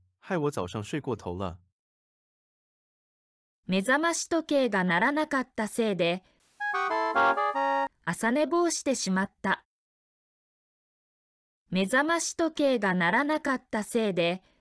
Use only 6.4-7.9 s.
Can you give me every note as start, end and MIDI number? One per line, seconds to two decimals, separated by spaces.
6.61 6.71 80
6.74 6.87 67
6.74 6.87 78
6.74 6.87 79
6.74 6.87 85
6.74 6.87 87
6.90 7.11 64
6.90 7.11 69
6.90 7.11 84
7.15 7.31 58
7.15 7.31 61
7.15 7.31 65
7.15 7.31 67
7.15 7.31 73
7.15 7.31 77
7.37 7.50 68
7.37 7.50 74
7.55 7.83 61
7.55 7.83 82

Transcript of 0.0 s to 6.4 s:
害我早上睡过头了。目覚まし時計が鳴らなかったせいで